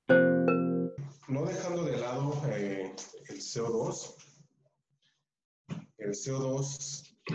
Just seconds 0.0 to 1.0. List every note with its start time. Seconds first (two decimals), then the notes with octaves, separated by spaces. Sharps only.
0.09 C3 F3 A#3 C5
0.48 A#4